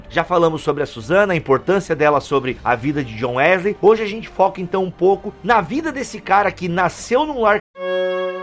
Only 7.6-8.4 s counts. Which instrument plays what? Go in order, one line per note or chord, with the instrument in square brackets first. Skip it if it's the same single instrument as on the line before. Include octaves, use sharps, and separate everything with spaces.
[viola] F#3 C#5